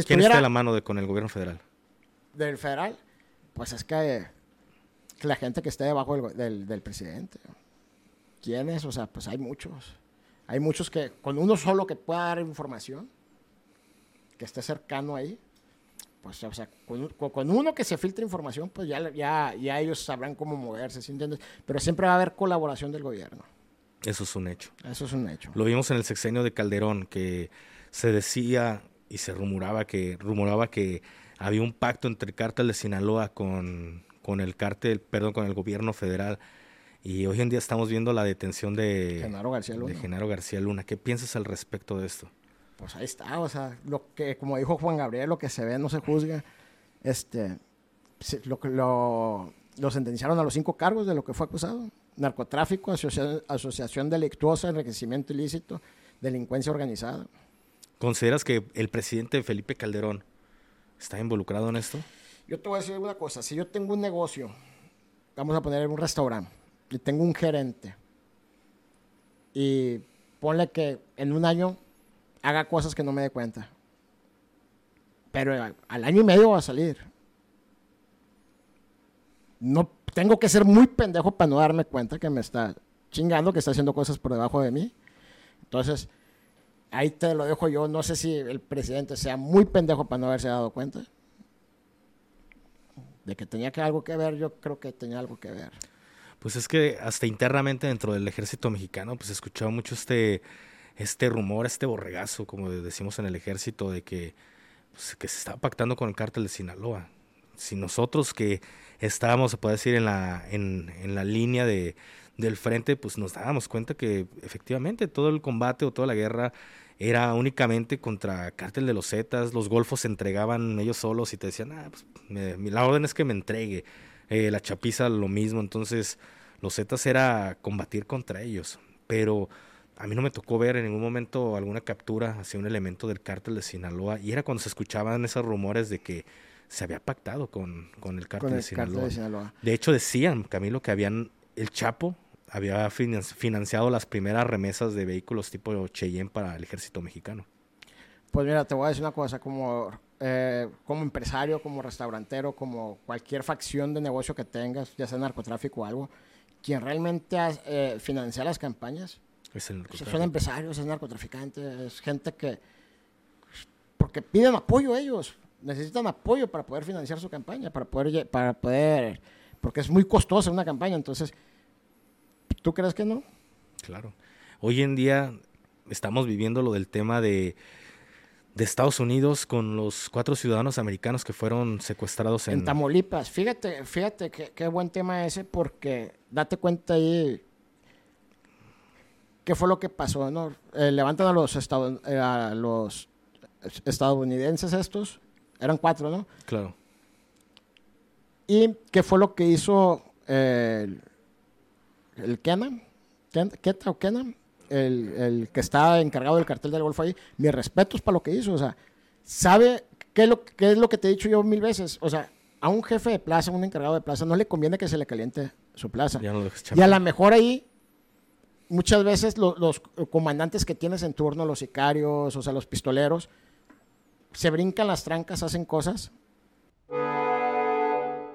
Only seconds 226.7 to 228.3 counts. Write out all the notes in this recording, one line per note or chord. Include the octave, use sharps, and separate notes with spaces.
D3 B3 D4 G#4 A4 B4